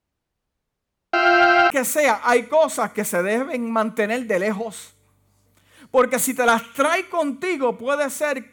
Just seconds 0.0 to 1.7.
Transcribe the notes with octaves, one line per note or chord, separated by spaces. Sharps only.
F4 E5 F5 G5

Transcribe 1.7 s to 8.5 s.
que sea, hay cosas que se deben mantener de lejos. Porque si te las trae contigo, puede ser